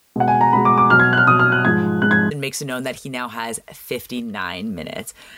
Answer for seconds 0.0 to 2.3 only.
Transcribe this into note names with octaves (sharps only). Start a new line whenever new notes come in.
B2 G#3 F#5
G#5
A#5
B2 G#3 B5
D6
D6
B2 F#3 F6
G#6
F#6
F6
B2 F#3 D#6
F6
F#6
G#2 F3 G#3 G#6
G#2 F3 G#3 F#6
G#6